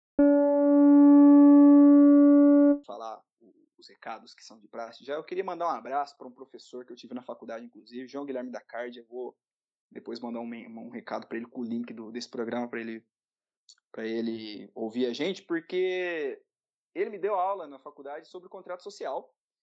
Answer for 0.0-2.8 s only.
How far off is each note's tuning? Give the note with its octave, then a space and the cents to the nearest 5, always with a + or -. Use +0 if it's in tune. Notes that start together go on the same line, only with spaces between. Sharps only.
D4 -40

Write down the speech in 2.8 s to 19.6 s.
falar os recados que são de praxe, já eu queria mandar um abraço para um professor que eu tive na faculdade, inclusive, João Guilherme da Card. Eu vou depois mandar um, um recado para ele com o link do, desse programa para ele para ele ouvir a gente, porque ele me deu aula na faculdade sobre contrato social